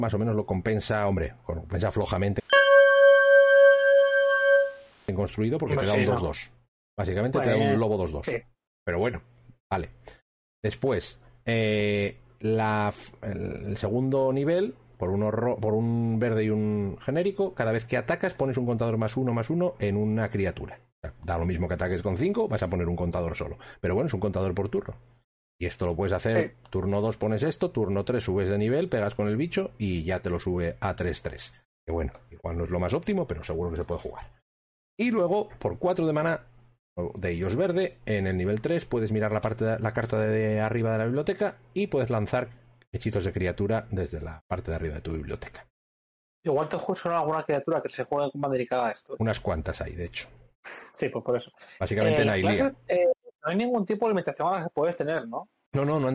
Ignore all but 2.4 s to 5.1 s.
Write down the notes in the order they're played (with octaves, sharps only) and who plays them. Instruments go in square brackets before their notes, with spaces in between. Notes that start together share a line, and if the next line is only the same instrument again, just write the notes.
[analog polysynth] C#5 G6